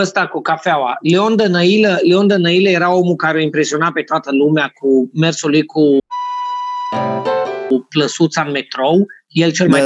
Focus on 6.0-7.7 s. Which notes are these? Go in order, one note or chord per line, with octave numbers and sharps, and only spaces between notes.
B5
A2 C3 G3
A4 C5 F#5
F#4 G4 E5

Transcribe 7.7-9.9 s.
plăsuța în metrou el cel mai da.